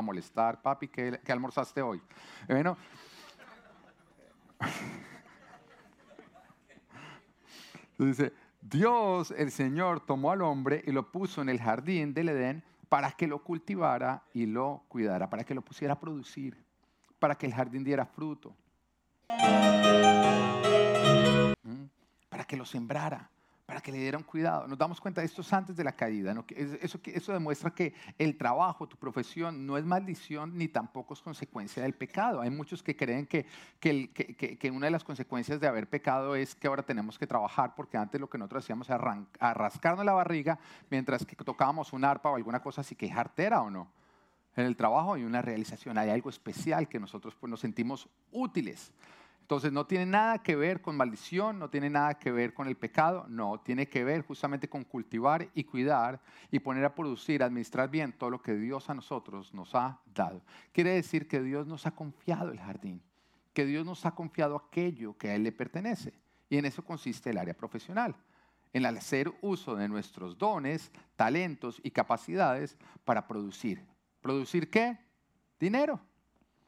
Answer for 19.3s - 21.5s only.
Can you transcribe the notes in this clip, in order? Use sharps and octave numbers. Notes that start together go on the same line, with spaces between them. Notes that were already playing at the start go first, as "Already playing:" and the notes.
Already playing: A#3
G5
G#2 E5
D#5
G#2 D#5
G5
B2 G#5
G#3 E5
E5
C#2 D#5
B4